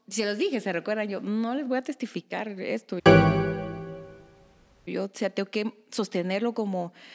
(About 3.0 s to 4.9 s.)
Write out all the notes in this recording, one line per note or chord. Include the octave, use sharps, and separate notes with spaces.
G#1 E3 G4 C#5 F#6 D7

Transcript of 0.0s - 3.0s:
Se los dije, se recuerdan, yo no les voy a testificar esto.